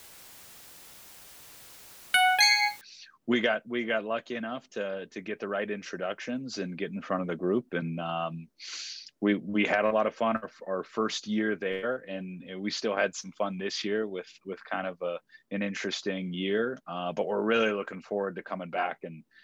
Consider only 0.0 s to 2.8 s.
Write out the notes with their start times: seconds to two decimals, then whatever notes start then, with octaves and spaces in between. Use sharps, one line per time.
2.14 F#5
2.39 G#5 C7 C#7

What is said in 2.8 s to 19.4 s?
we got we got lucky enough to to get the right introductions and get in front of the group and um, we we had a lot of fun our, our first year there and we still had some fun this year with with kind of a an interesting year uh, but we're really looking forward to coming back and